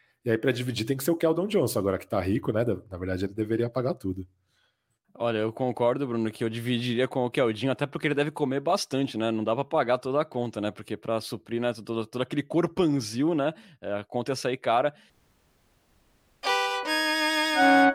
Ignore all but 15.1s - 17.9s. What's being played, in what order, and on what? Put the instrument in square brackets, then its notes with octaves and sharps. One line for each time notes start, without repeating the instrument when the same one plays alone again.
[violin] G4 B4
D#4 G#6
[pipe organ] C#4 F#5